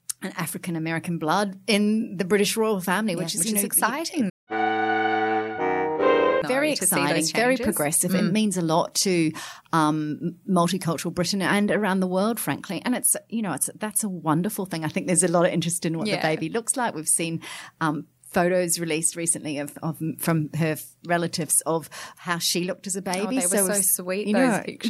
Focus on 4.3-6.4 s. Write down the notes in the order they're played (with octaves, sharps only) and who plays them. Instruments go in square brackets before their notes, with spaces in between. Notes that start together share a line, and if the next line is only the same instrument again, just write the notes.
[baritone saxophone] A2 [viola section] F#5
[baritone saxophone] F#2 [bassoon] D#3
[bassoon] E2 [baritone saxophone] G2 [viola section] A#4 C5